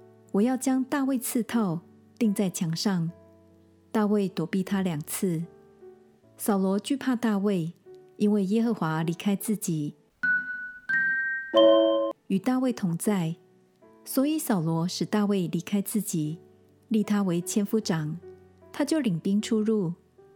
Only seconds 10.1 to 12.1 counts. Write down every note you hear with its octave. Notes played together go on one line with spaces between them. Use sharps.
F#6
G6 A#6
E4 C#5 E5 C6 G7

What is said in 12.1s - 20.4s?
与大卫同在，所以扫罗使大卫离开自己，立他为千夫长，他就领兵出入。